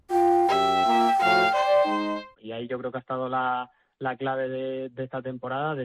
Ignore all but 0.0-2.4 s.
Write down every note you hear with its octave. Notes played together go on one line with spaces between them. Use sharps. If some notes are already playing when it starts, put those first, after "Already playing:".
F4 G5
F#2 G4 E5
A#3 F4
A2 F3 F#4 F5
C5 D5
G#3 D#4